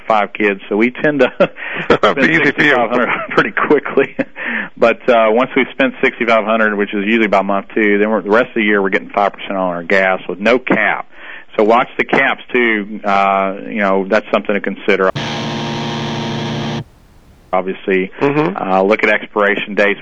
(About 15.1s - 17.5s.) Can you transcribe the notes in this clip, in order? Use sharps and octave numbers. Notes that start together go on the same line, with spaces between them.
D2 A#2